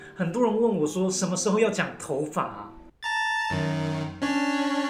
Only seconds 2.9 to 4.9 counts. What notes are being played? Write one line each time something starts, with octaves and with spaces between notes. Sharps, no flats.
A5 A#5 A6
F#2 D#3
C#4 D4 C#5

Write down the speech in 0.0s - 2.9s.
很多人问我说，什么时候要讲头发啊？